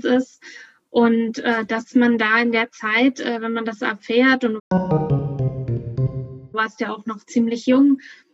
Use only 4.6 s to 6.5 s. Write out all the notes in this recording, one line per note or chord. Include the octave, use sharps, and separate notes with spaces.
F#3
D#3
C#3
C3
A#2
C3